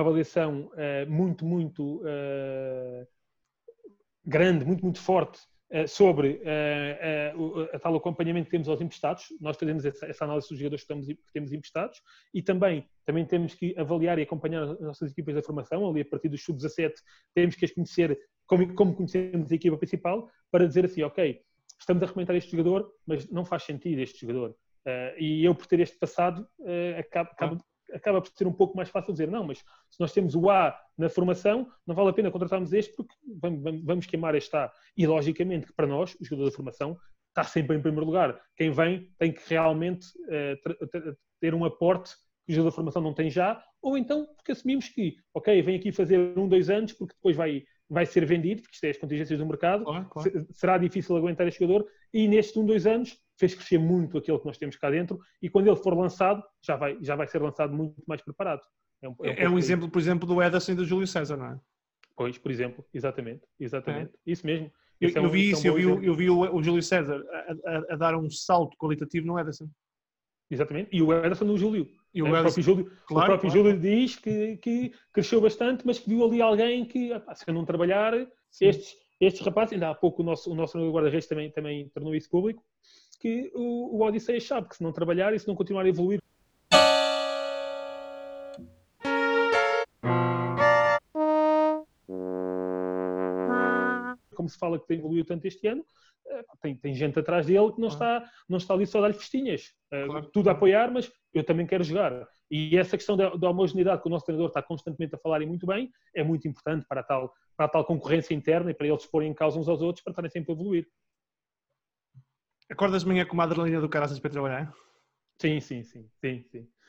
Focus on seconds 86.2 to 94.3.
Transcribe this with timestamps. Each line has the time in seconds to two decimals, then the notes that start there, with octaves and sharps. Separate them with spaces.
86.72 C#4 D5 D#5 F#5 A5
89.05 C#4 A#4
89.52 A4 C#5 F5
90.03 B2 F3
90.57 D5 F5 A5 A#5
91.16 D#4
92.10 F#2
93.46 B3